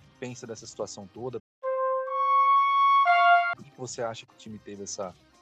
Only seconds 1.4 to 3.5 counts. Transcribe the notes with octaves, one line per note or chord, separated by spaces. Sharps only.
C5
C#6
F5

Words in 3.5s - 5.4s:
Por que, que você acha que o time teve essa,